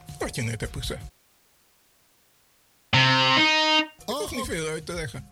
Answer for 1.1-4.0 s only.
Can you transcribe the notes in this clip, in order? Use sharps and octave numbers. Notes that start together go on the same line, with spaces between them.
C3
D#4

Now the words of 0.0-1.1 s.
Wat je net hebt gezegd.